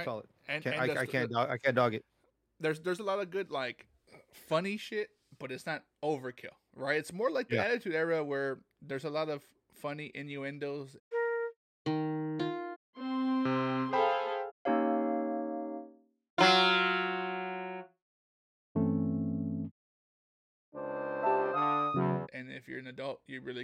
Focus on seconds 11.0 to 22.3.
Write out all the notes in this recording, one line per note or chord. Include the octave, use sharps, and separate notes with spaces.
A#4
D#3
F4
C4 C6
C3
G#4 A4 C5 F5 G5 B5
A#3 C#4 D#4 G4 C#5 F5
F#3 F4
G2 E3 A3 C4 C#4
C#2 D4 C5
G4 E5 A5
D3 F5 D#6
E2 C#3 F#3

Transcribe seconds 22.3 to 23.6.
and if you're an adult, you're really